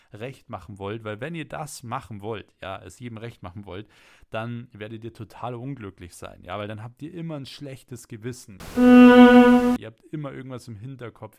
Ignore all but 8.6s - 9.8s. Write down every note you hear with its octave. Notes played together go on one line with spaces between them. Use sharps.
B3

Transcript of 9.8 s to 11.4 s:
Ihr habt immer irgendwas im Hinterkopf.